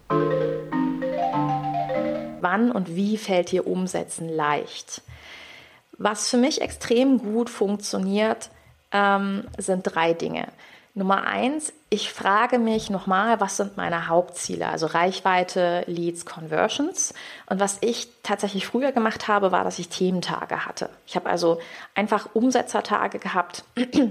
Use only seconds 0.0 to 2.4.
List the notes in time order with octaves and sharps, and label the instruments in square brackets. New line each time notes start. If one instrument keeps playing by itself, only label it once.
[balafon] D#3 G3 D4 F4 A4
A#4
C5
A#4
F3 C4 D#4
C5
D5
F5
G5
D3 G3 D4 A5
G5
G5
F5
D#5
C5
G3 A#3 D#4 D5
D5
D#5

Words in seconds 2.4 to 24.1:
Wann und wie fällt dir Umsetzen leicht? Was für mich extrem gut funktioniert, ähm, sind drei Dinge. Nummer eins, ich frage mich nochmal, was sind meine Hauptziele? Also Reichweite, Leads, Conversions. Und was ich tatsächlich früher gemacht habe, war, dass ich Thementage hatte. Ich habe also einfach Umsetzertage gehabt,